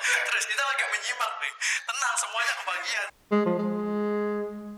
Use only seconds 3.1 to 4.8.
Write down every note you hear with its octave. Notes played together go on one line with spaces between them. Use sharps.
G#3
F3
G#3